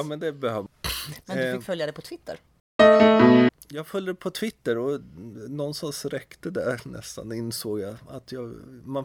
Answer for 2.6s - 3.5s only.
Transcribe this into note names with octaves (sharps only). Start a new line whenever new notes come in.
A3 D#5
A3
B2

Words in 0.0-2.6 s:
men det behöver Men du Eh, fick följa det på Twitter.